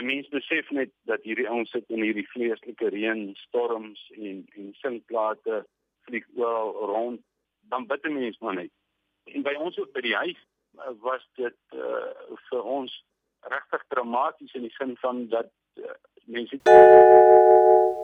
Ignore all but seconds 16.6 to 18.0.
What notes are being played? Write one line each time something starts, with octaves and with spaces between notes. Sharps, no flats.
F#4 A4 D#5 F#5 G#5